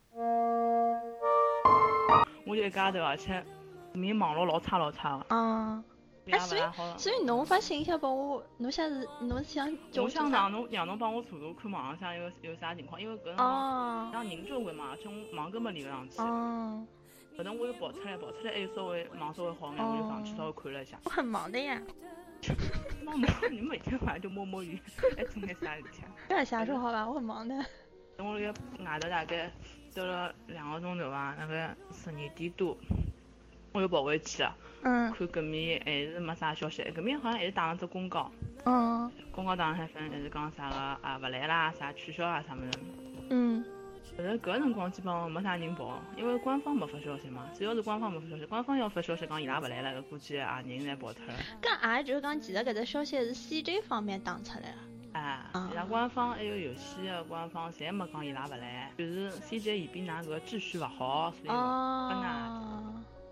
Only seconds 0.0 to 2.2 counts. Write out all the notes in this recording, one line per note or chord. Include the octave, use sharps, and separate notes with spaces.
A#3
A#4 D5
A4 C6
A2 D#3 A#5 D6 D#6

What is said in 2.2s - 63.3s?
我就一家头，而且面网络老差老差哎，所以。所以侬发信息帮我，侬现在是侬想叫我想让侬让侬帮我查查看网浪向有有啥情况，因为搿辰光哦让人交关嘛，而且我网根本连勿上去。哦，后头我又跑出来，跑出来还有稍微网稍微好眼，我就上去稍微看了一下。我很忙的呀，那忙你每天晚上就摸摸鱼，还做眼啥事体啊？不要瞎说好吧，我很忙的。等我辣盖外头大概兜了两个钟头吧，大概十二点多，我又跑回去了，嗯。看搿面还是没啥消息，搿面好像还是打了只公告，嗯。公告打了海分还是讲啥个啊勿来啦，啥取消啊啥物事。嗯。但是搿辰光基本上没啥人跑，因为官方没发消息嘛，主要是官方没发消息，官方要发消息讲伊拉勿来了，搿估计啊人侪跑脱了。搿也就是讲，其实搿只消息是 CJ 方面打出来的。哎，啊。伊拉官方还有游戏的官方侪没讲伊拉勿来，就是 CJ 嫌比㑚搿秩序勿好，所以勿拨㑚。